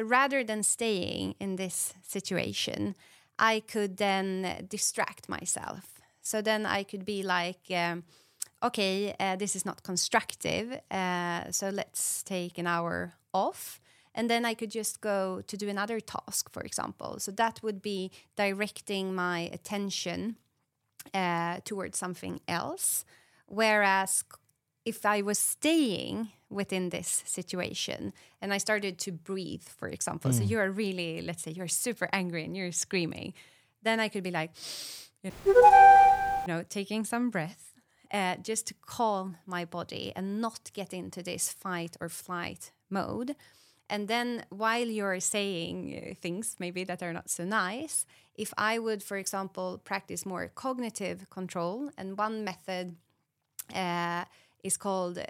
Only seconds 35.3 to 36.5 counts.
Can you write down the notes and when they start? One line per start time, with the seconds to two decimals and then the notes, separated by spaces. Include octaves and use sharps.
35.46 G4
35.54 B4
35.63 G#5
35.71 G5